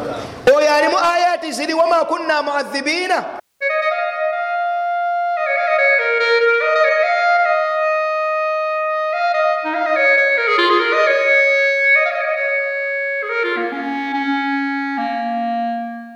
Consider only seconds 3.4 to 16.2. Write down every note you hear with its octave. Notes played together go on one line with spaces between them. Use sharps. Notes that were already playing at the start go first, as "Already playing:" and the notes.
C#5
D#5
D#5
F5
D#5
F5
D#5
C#5
F5
D#5
C#5
A#4
A#4
A#4
D#5
D#5
C#5
D#5
F5
F5
D#5
F5
D#5
D#4
F5
D#5
C#5
C#5
A#4
G#4
F4
G#4
A#4
D#5
C#5
D#5
F5
C#5
D#5
C#5
D#5
C#5
G#4
A#4
F4
A#3
C#4
C#4
A#3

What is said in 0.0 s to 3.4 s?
Oyo alimu ayati ziri wama kunna muadhibiina